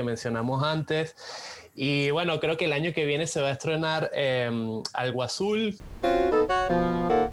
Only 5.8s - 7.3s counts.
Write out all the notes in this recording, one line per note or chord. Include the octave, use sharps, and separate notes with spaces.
C4 C#4 F4 F#4
A#3 B3 D#4 A4
F#4 C#5
B2 F3
D#2 A#2 A#3 A4 F#5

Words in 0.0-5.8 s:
mencionamos antes. Y bueno, creo que el año que viene se va a estrenar em, Algo Azul,